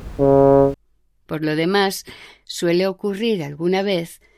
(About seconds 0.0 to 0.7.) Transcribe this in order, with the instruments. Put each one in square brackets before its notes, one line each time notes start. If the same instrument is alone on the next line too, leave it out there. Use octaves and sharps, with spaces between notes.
[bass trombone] C#3